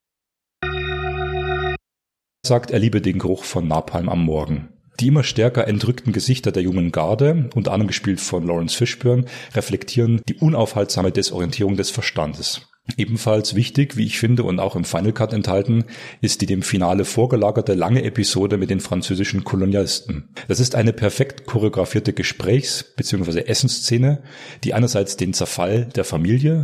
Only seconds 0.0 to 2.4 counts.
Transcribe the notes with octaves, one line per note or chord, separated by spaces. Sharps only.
D2 F#4 F5 F#5 D#6 A#6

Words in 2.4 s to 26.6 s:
sagt, er liebe den Geruch von Napalm am Morgen. Die immer stärker entrückten Gesichter der jungen Garde, unter anderem gespielt von Lawrence Fishburne, reflektieren die unaufhaltsame Desorientierung des Verstandes. Ebenfalls wichtig, wie ich finde, und auch im Final Cut enthalten, ist die dem Finale vorgelagerte lange Episode mit den französischen Kolonialisten. Das ist eine perfekt choreografierte Gesprächs- bzw. Essensszene, die einerseits den Zerfall der Familie